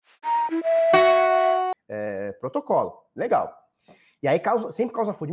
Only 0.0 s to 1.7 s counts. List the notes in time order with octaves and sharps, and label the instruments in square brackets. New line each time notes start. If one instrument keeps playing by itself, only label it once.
[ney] A#5
E4
E5
[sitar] F#4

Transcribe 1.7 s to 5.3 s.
É, protocolo. Legal. E aí causa, sempre causa fúria.